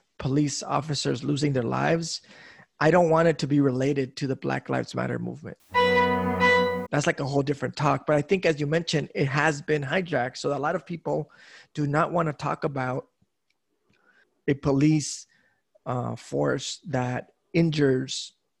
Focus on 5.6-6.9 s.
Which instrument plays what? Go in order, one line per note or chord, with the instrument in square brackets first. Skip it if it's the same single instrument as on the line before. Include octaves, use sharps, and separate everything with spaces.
[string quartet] F#2 F#3 B3 B4 B5
B4 B5